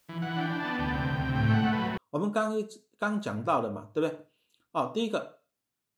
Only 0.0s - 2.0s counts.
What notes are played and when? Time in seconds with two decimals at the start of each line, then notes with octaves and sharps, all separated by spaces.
0.09 E3
0.22 E3 F#5
0.37 D4 G5
0.50 D4
0.60 A5
0.65 B3
0.79 D2 G5
0.93 C3
1.06 D2
1.21 C3
1.35 A2 G5
1.50 A3 F#5
1.63 A3
1.73 B4
1.78 F#3